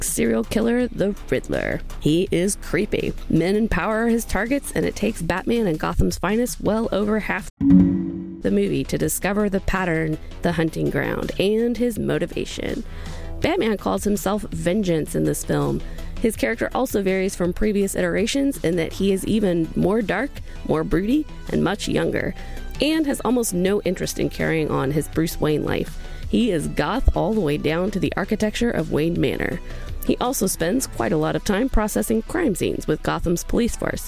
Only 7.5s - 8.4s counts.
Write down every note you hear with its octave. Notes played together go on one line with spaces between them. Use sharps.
C#4
F#3
E4